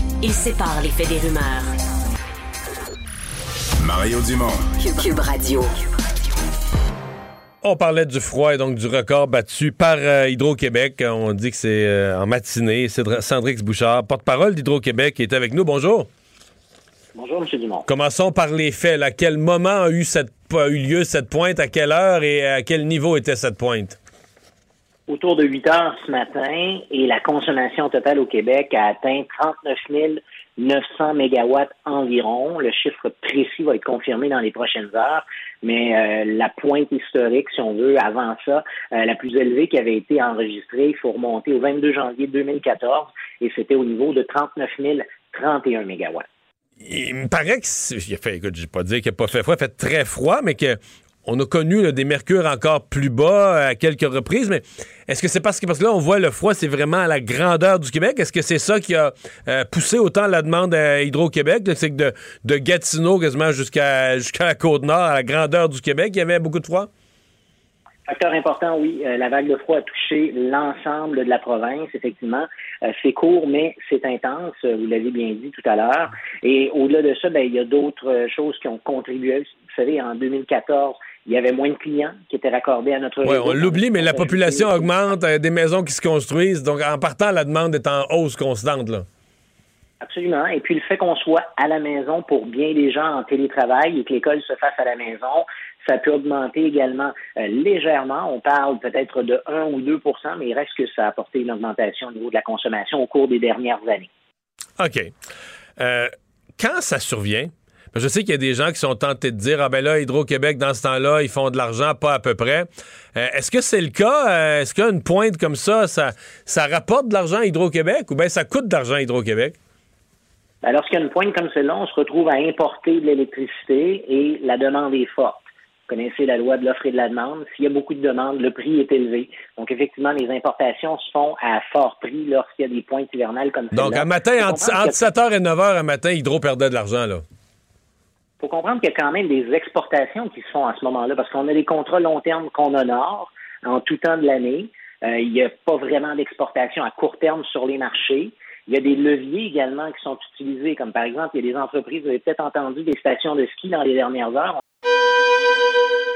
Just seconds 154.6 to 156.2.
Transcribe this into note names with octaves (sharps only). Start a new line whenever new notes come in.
B4 G6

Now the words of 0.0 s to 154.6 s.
il sépare les faits des rumeurs. Mario Dumont. Cube, Radio. On parlait du froid et donc du record battu par euh, Hydro-Québec. On dit que c'est euh, en matinée. C'est Sandrix Bouchard, porte-parole d'Hydro-Québec, qui est avec nous. Bonjour. Bonjour, M. Dumont. Commençons par les faits. À quel moment a eu, cette, a eu lieu cette pointe? À quelle heure et à quel niveau était cette pointe? Autour de 8 heures ce matin et la consommation totale au Québec a atteint 39 000 900 mégawatts environ. Le chiffre précis va être confirmé dans les prochaines heures, mais euh, la pointe historique, si on veut, avant ça, euh, la plus élevée qui avait été enregistrée, il faut remonter au 22 janvier 2014, et c'était au niveau de 39 031 mégawatts. Il me paraît que, fait, écoute, je vais pas dire qu'il n'a pas fait froid, il fait très froid, mais que on a connu des mercures encore plus bas euh, à quelques reprises, mais est-ce que c'est parce que parce que là on voit le froid, c'est vraiment à la grandeur du Québec? Est-ce que c'est ça qui a euh, poussé autant la demande à Hydro-Québec, c'est que de, de, Gatineau quasiment jusqu'à jusqu'à la côte nord, à la grandeur du Québec, il y avait beaucoup de froid? Facteur important, oui. Euh, la vague de froid a touché l'ensemble de la province, effectivement. c'est court, mais c'est intense, vous l'avez bien dit tout à l'heure. Et au-delà de ça, ben, il y a d'autres choses qui ont contribué. Vous savez, en 2014, il y avait moins de clients qui étaient raccordés à notre Oui, on l'oublie, mais la population augmente, euh, des maisons qui se construisent. Donc, en partant, la demande est en hausse constante. Là. Absolument. Et puis, le fait qu'on soit à la maison pour bien des gens en télétravail et que l'école se fasse à la maison, ça peut augmenter également euh, légèrement. On parle peut-être de 1 ou 2% mais il reste que ça a apporté une augmentation au niveau de la consommation au cours des dernières années. OK. Euh, quand ça survient, je sais qu'il y a des gens qui sont tentés de dire Ah ben là, Hydro-Québec, dans ce temps-là, ils font de l'argent, pas à peu près. Euh, est-ce que c'est le cas? Euh, est-ce qu'une pointe comme ça, ça, ça rapporte de l'argent à Hydro-Québec ou bien ça coûte de l'argent à Hydro-Québec? Ben, lorsqu'il y a une pointe comme celle-là, on se retrouve à importer de l'électricité et la demande est forte. Vous connaissez la loi de l'offre et de la demande. S'il y a beaucoup de demandes, le prix est élevé. Donc, effectivement, les importations se font à fort prix lorsqu'il y a des pointes hivernales comme ça. Donc, un matin, entre, entre 7h et 9h un matin, Hydro perdait de l'argent, là faut comprendre qu'il y a quand même des exportations qui se font à ce moment-là, parce qu'on a des contrats long terme qu'on honore en tout temps de l'année. Euh, il n'y a pas vraiment d'exportation à court terme sur les marchés. Il y a des leviers également qui sont utilisés, comme par exemple, il y a des entreprises, vous avez peut-être entendu des stations de ski dans les dernières heures.